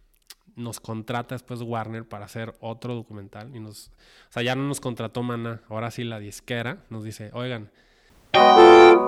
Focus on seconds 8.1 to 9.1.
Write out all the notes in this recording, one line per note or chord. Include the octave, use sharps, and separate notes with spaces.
F#3 G#3 B3 D#5 G5
F4 A4